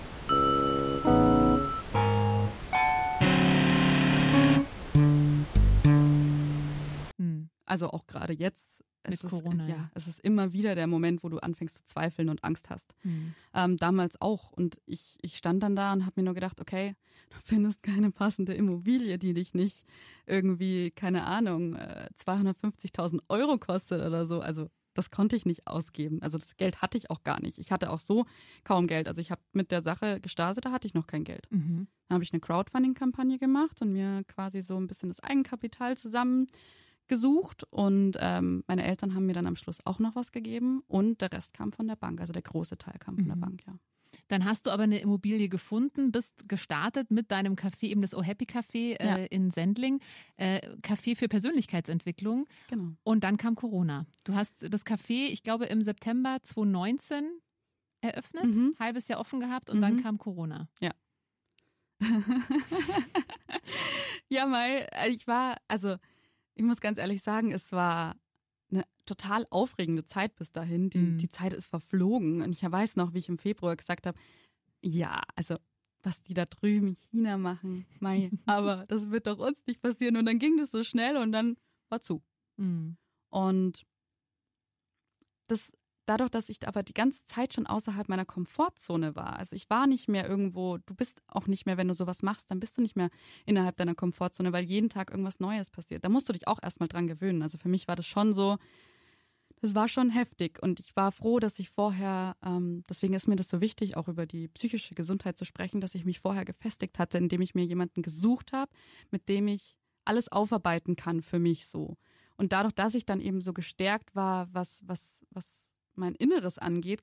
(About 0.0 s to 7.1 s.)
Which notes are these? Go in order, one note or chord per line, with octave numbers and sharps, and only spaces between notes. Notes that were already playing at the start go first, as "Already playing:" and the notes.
C#2 E6
A1 C#3 B3 D#4
G#2 A#4 G#5
F#5 A5
D3 F#3 C4
C#4
D3
G1
D3